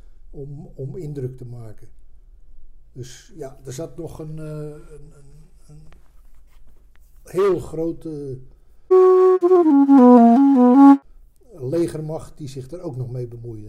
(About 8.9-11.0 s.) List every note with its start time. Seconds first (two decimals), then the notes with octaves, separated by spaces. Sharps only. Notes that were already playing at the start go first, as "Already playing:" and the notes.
Already playing: F#4
9.41 F4
9.48 F#4
9.55 F4
9.63 D#4
9.70 C#4
9.87 C#4
9.98 B3
10.17 A#3
10.36 C#4
10.55 B3
10.74 C#4